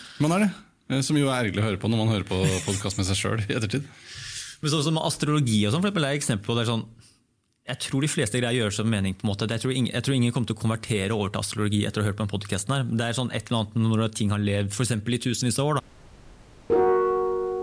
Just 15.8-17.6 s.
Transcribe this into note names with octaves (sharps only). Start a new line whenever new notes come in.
F#4 A#4